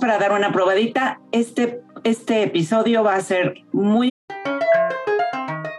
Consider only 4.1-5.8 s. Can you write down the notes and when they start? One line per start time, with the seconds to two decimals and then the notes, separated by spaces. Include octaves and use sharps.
4.30 G4
4.45 C#4
4.61 E5
4.74 F3
4.90 C5
5.07 G#4
5.19 F5
5.33 C4
5.48 D#3
5.64 D#5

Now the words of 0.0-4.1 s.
para dar una probadita, este, este episodio va a ser muy